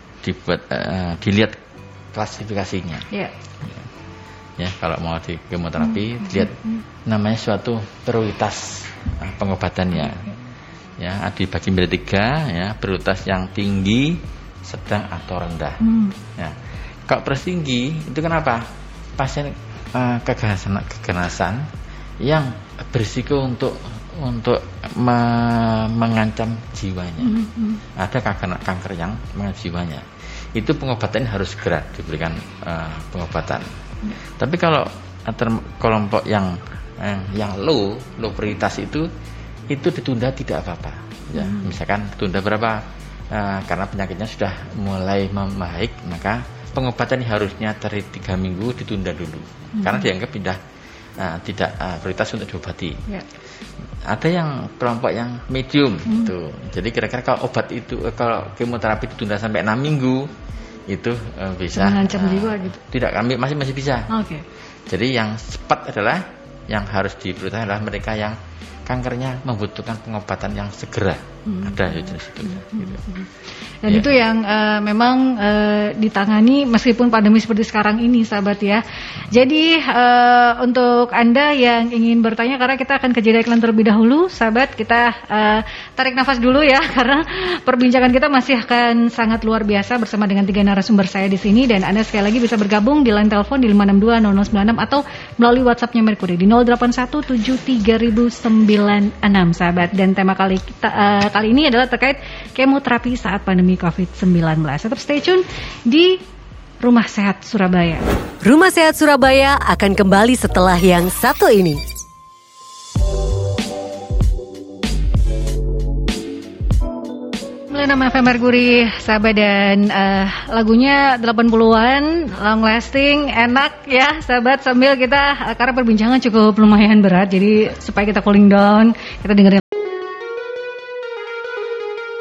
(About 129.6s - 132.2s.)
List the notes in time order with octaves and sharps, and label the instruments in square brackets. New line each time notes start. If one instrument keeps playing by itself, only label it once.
[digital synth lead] G#4
F#4
F#4
A#4
B4
B4
B4
A#4
G#4
A#4
B4
G#4
A#4
G#4
A#4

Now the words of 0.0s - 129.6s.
dibuat uh, dilihat klasifikasinya. Yeah. Ya ya kalau mau di kemoterapi hmm. lihat hmm. namanya suatu prioritas pengobatannya ya dibagi menjadi tiga ya prioritas yang tinggi sedang atau rendah hmm. ya kalau tinggi itu kenapa pasien uh, keganasan keganasan yang berisiko untuk untuk me mengancam jiwanya hmm. hmm. ada kanker kanker yang mengancam jiwanya itu pengobatan harus segera diberikan uh, pengobatan tapi kalau antar kelompok yang eh, yang low, low prioritas itu itu ditunda tidak apa-apa. Ya, hmm. misalkan tunda berapa? Uh, karena penyakitnya sudah mulai membaik, maka pengobatan harusnya dari tiga minggu ditunda dulu, hmm. karena dianggap tidak uh, tidak uh, prioritas untuk diobati. Yeah. Ada yang kelompok yang medium, hmm. itu. Jadi kira-kira kalau obat itu, kalau kemoterapi ditunda sampai enam minggu, itu uh, bisa mengancam uh, jiwa gitu. Tidak, kami masih masih bisa. Oke. Okay. Jadi yang cepat adalah yang harus diprioritaskan adalah mereka yang kankernya membutuhkan pengobatan yang segera. Hmm. Ada ya jenis itu. Hmm. Gitu. Dan ya. itu yang uh, memang uh, ditangani meskipun pandemi seperti sekarang ini, sahabat ya. Jadi uh, untuk anda yang ingin bertanya, karena kita akan ke jeda iklan terlebih dahulu, sahabat kita uh, tarik nafas dulu ya, karena perbincangan kita masih akan sangat luar biasa bersama dengan tiga narasumber saya di sini dan anda sekali lagi bisa bergabung di line telepon di 5620096 atau melalui WhatsAppnya Mercury di 08173096 sahabat. Dan tema kali kita uh, kali ini adalah terkait kemoterapi saat pandemi COVID-19. Tetap stay tune di Rumah Sehat Surabaya. Rumah Sehat Surabaya akan kembali setelah yang satu ini. 96 FM Mercury, sahabat dan uh, lagunya 80-an, long lasting, enak ya sahabat. Sambil kita uh, karena perbincangan cukup lumayan berat jadi supaya kita cooling down, kita dengerin